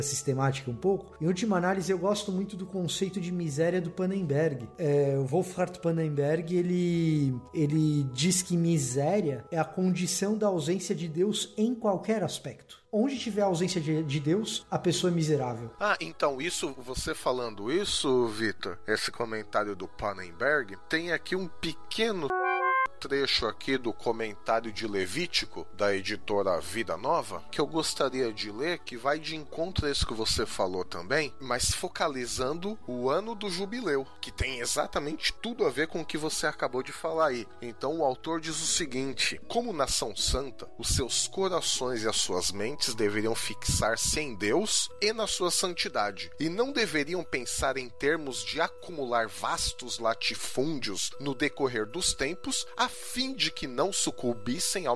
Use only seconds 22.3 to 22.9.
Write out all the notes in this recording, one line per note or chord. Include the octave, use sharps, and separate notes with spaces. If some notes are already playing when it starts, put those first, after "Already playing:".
Already playing: F#4
C5 G5
C5